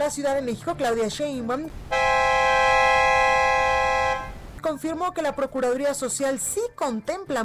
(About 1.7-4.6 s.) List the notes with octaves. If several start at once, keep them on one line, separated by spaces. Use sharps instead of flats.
C5 E5 G5 G#5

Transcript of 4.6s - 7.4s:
confirmó que la Procuraduría Social sí contempla